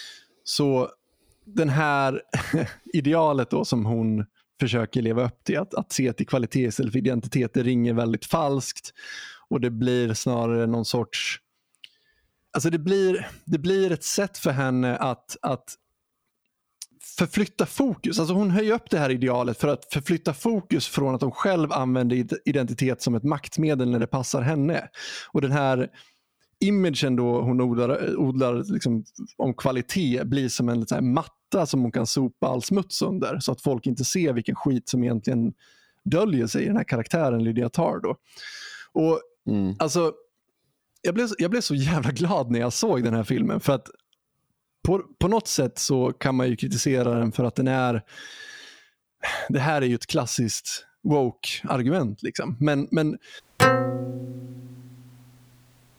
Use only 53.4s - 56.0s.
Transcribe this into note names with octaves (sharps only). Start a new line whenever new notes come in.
B2 C4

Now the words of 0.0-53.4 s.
Så den här idealet då som hon försöker leva upp till, att, att se till kvalitet istället för identitet, det ringer väldigt falskt. Och det blir snarare någon sorts... Alltså det blir, det blir ett sätt för henne att, att förflytta fokus. Alltså hon höjer upp det här idealet för att förflytta fokus från att hon själv använder id- identitet som ett maktmedel när det passar henne. Och den här imagen då hon odlar, odlar liksom om kvalitet blir som en så matta som hon kan sopa all smuts under så att folk inte ser vilken skit som egentligen döljer sig i den här karaktären Lydia Tarr. Då. Och, alltså, jag, blev, jag blev så jävla glad när jag såg den här filmen för att på, på något sätt så kan man ju kritisera den för att den är det här är ju ett klassiskt woke-argument. Liksom. Men, men